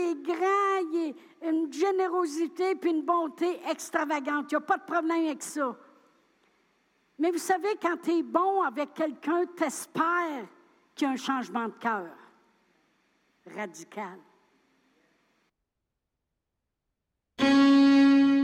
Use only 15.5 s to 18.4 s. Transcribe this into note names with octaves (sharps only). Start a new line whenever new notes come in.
C#4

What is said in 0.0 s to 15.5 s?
est grand, il a une générosité puis une bonté extravagante. Il n'y a pas de problème avec ça. Mais vous savez, quand tu es bon avec quelqu'un, tu espères qu'il y a un changement de cœur radical.